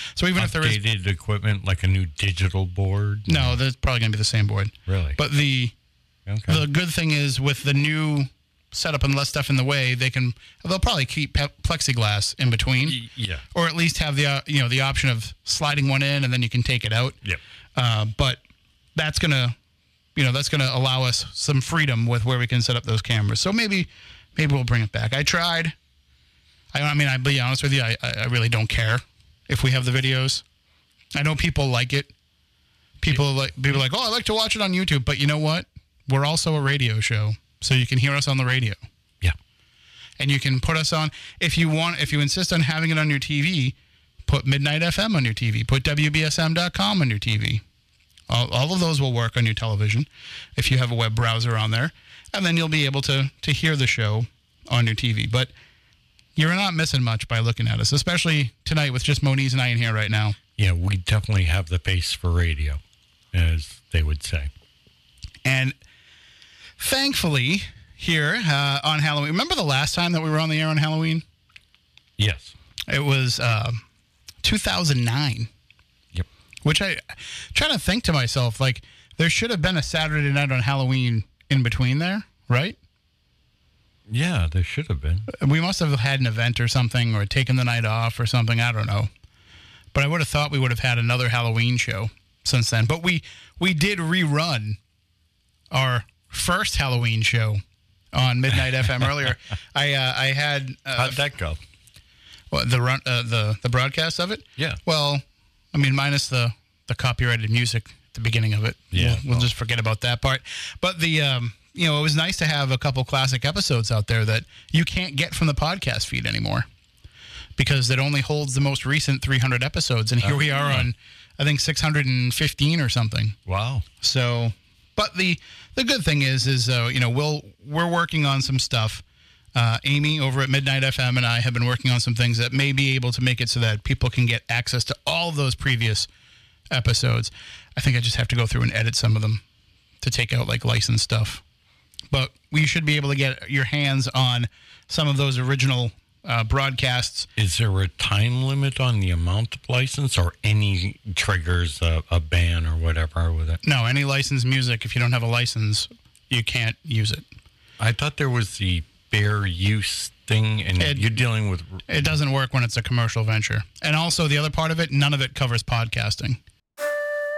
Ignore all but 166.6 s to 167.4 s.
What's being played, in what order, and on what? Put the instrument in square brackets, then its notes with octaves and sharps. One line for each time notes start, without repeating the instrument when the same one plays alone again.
[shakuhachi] D5